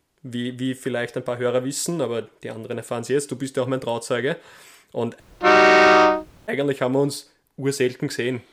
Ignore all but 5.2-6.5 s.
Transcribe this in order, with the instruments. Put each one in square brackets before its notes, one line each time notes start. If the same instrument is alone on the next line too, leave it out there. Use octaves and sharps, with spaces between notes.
[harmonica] G3 D#4 F#4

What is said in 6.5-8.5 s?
eigentlich haben wir uns urselten gesehen.